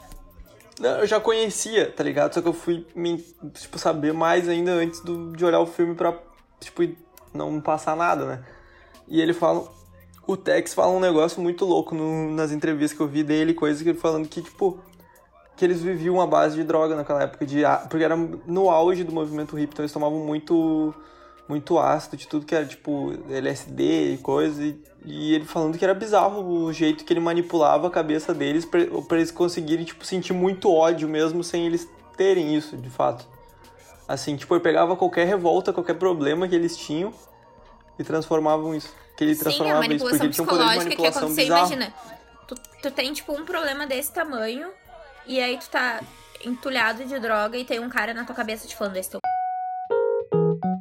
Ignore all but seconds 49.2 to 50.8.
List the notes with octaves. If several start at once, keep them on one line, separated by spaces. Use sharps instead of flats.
F#5
G#4 A#4 C5
E3 G#4 A#4
F#3 F#5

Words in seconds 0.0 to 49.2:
Não, eu já conhecia, tá ligado? Só que eu fui me, tipo, saber mais ainda antes do, de olhar o filme pra, tipo, não passar nada, né? E ele fala. O Tex fala um negócio muito louco no- nas entrevistas que eu vi dele, coisa que ele falando que, tipo, que eles viviam a base de droga naquela época, de, porque era no auge do movimento hippie, então eles tomavam muito muito ácido, de tudo que era, tipo, LSD e coisa, e, e ele falando que era bizarro o jeito que ele manipulava a cabeça deles pra, pra eles conseguirem, tipo, sentir muito ódio mesmo sem eles terem isso, de fato. Assim, tipo, ele pegava qualquer revolta, qualquer problema que eles tinham e transformavam isso. Que ele Sim, a transformava isso, porque manipulação ele tinha um poder de psicológica que manipulação aconteceu, bizarro. imagina. Tu, tu tem, tipo, um problema desse tamanho, e aí tu tá entulhado de droga e tem um cara na tua cabeça te falando, esse é o